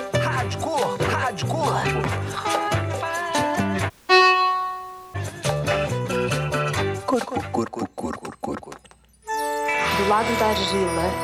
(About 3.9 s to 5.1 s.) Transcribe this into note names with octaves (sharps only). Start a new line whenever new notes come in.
F#4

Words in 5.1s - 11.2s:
Corpo, corpo, corpo, corpo. Do lado da argila